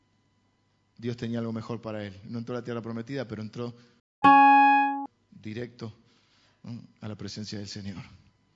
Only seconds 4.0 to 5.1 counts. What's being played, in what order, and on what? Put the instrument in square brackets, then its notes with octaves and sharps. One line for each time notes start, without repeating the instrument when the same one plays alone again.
[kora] C#4 [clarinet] G#5